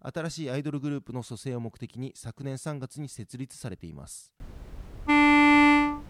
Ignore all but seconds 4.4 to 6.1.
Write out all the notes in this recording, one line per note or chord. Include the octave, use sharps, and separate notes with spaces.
D4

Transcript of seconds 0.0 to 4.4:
新しいアイドルグループの組成を目的に昨年3月に設立されています。